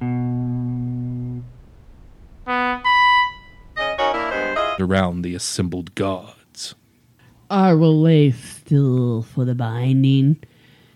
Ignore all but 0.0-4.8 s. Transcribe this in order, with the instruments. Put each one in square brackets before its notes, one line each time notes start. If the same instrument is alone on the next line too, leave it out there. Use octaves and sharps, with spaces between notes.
[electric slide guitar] B2
[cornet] B3
B5
[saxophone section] C#3 C#4 D#5
C#4 D#4 F#4 A#4 C#5
A#3 D4 E4
G2 G#3 B3 C5
E4 F4 G#4 D#5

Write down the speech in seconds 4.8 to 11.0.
around the assembled gods. I will lay still for the binding.